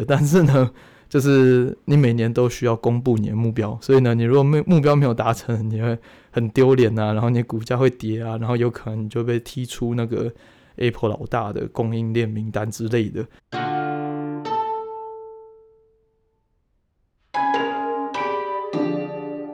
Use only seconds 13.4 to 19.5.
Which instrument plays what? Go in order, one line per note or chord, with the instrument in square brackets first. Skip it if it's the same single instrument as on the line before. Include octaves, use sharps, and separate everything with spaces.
[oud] D3 F4 F#4
A4
[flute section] C#4 [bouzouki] G#5 [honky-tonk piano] B5 G#6
[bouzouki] G#3 [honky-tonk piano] A#4 F7
[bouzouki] G4 [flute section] G#4 D5 [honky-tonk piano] B5 D7
[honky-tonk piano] D3 F3 [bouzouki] G4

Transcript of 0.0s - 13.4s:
但是呢，就是你每年都需要公布你的目标，所以呢，你如果目目标没有达成，你会很丢脸啊，然后你股价会跌啊，然后有可能你就被踢出那个 Apple 老大的供应链名单之类的，